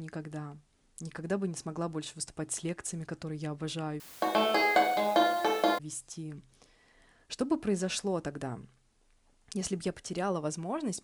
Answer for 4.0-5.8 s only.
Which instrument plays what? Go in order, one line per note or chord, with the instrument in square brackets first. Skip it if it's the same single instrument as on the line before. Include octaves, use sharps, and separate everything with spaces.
[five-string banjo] F#4
A3
G#4
F#5
G#3
F4
A4
F4